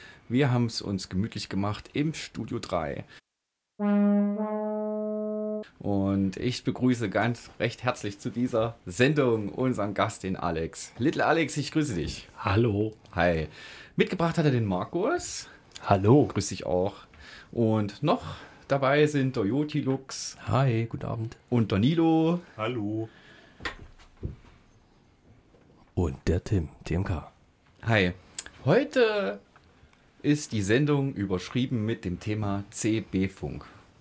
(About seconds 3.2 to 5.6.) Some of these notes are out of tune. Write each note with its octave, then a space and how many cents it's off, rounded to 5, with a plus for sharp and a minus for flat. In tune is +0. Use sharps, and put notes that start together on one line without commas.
G#3 -30
G#3 +45